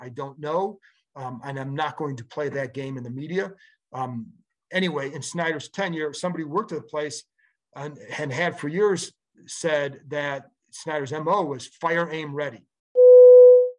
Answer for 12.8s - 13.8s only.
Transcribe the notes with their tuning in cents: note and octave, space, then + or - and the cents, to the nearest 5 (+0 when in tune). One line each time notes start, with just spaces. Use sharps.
B4 +15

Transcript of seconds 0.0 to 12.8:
I don't know. Um, and i'm not going to play that game in the media. Um, anyway, in Snyder's tenure, somebody worked at the place and, and had for years said that Snyder's MO was fire, aim, ready.